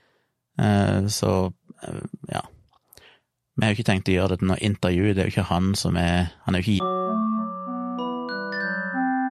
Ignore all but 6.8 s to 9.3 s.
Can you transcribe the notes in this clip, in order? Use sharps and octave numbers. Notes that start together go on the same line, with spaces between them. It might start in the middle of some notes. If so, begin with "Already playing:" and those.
Already playing: F#3 D6
A3
F#3
B3
E3 B5
G3 F#6
A6
F#3 G6
C4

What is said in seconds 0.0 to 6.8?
eh, så eh, ja. Vi har jo ikke tenkt å gjøre det til noe intervju, det er jo ikke han som er Han er jo ikke